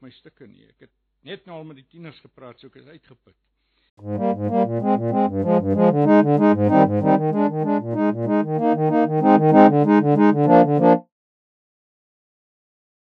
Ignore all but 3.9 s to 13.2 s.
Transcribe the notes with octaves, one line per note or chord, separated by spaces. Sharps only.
G#2
G3 A#3
G#2
G3 A#3
A#2
G#3 C4
A#2
G#3 C4
G2
F3 G#3
G2
F3 G#3
D3
G#3 D#4
D3
G#3 D#4
G#2
D#3 G3 C4 D#4
G#2
D#3 G3 C4 D#4
D#3
G#3 D4
D#3
G#3 D4
A#2
G#3 D#4
A#2
G#3 D#4
D#3
A#3 D#4
D#3
A#3 D#4
D#3
G#3 C4 D#4
D#3
G#3 C4 D#4
D3
G#3 D#4
D3
G#3 D#4
D3
F3 A#3 D4
D3
F3 A#3 D4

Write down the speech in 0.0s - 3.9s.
my stukke nie. Ek het net nou al met die tieners gepraat, so ek is uitgeput.